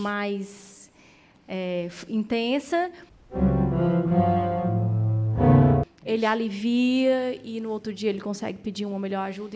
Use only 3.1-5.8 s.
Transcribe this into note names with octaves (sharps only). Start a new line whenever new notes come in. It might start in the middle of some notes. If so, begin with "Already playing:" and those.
C#2 F#3 G3 C4
E3 F3
G2 F3 F#3
A2
D#2 G#2 C#3 A3 B3